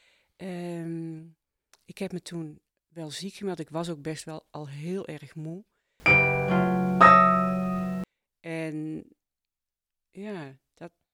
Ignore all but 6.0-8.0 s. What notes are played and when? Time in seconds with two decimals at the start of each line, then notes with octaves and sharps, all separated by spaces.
6.06 F#1 G4 B4 D7
6.48 F#3 A3 F4
7.01 C#5 E5 A5 D#6 E6 A#6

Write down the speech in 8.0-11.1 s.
En ja, dat,